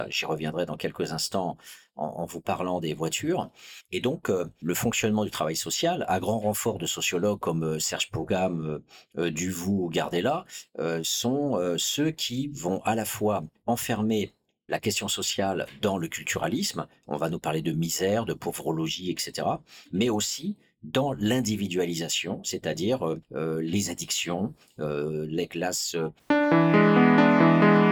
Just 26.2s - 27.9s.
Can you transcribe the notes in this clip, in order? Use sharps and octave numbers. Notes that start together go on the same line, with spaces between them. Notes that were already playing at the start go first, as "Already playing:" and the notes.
D4
E3
G#3
B3
D4
E3
G#3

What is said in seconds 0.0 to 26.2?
J'y reviendrai dans quelques instants en, vous parlant des voitures. Et donc, euh, le fonctionnement du travail social, à grand renfort de sociologues comme euh, Serge Pogam, Duvou ou Gardella, sont ceux qui vont à la fois enfermer la question sociale dans le culturalisme, on va nous parler de misère, de pauvreologie, etc., mais aussi dans l'individualisation, c'est-à-dire euh, euh, les addictions, euh, les classes